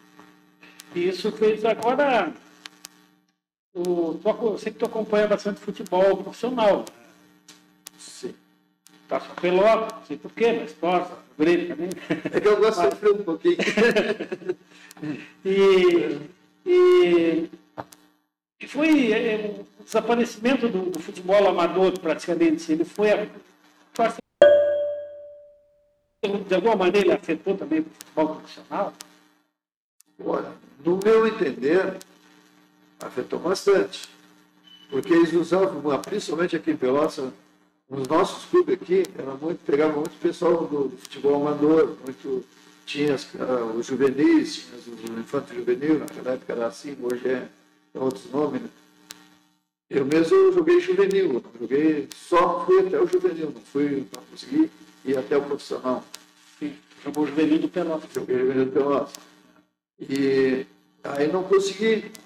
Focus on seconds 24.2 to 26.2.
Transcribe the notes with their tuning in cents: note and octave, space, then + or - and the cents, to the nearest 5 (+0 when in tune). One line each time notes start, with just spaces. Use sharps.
D5 -10